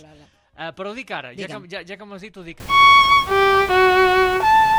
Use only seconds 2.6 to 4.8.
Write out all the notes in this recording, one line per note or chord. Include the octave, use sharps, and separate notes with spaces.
C#6
G4
F#4
A5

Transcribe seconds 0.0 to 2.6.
Val, val, val. Uh, però ho dic ara, ja que, ja, ja que m'ho has dit, ho dic